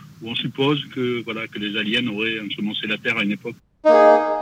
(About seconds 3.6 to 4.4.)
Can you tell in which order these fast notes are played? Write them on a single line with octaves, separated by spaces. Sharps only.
D#4 A#3 G#4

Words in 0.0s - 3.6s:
ou on suppose que, voilà, que les aliens auraient ensemencé la terre à une époque